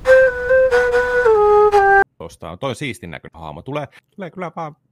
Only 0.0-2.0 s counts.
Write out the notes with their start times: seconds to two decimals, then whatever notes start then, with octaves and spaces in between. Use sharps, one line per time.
0.06 C5
0.27 B4
0.49 C5
0.70 B4
0.92 B4
1.25 A4
1.35 G#4
1.72 G#4
1.78 G4